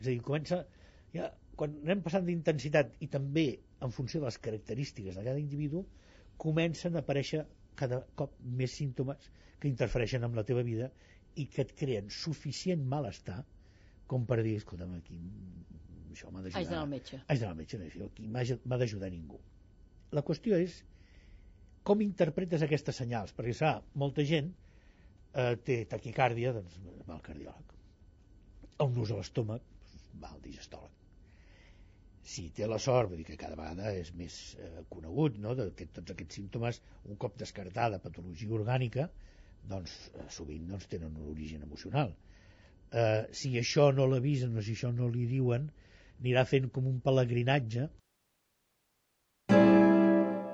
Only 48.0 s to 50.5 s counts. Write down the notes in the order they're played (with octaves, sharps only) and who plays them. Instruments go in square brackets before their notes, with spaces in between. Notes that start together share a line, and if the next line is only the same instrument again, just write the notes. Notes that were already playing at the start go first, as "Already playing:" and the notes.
[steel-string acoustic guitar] G3 C4 E4 G#4 D5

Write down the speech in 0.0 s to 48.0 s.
És a dir, comença ja, quan anem passant d'intensitat i també en funció de les característiques de cada individu, comencen a aparèixer cada cop més símptomes que interfereixen amb la teva vida i que et creen suficient malestar com per dir, escolta'm, aquí això m'ha d'ajudar. Haig d'anar al metge. Haig d'anar al metge, aquí m'ha d'ajudar ningú. La qüestió és com interpretes aquestes senyals, perquè, clar, molta gent eh, té taquicàrdia, doncs va al cardiòleg. Un nus a l'estómac, doncs, va al digestòleg si té la sort, vull dir que cada vegada és més eh, conegut, no? de que tots aquests símptomes, un cop descartada patologia orgànica, doncs eh, sovint doncs, tenen un origen emocional. Eh, si això no l'avisen o si això no li diuen, anirà fent com un pelegrinatge.